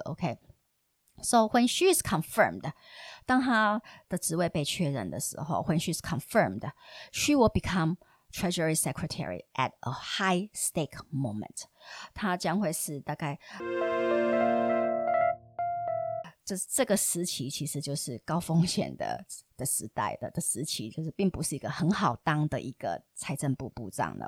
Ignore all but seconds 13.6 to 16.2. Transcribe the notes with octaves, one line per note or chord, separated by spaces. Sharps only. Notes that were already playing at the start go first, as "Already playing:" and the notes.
Already playing: A#3 F4 C5
E5
D5
E5
F5
E5
F5
E5
F5
F5
E5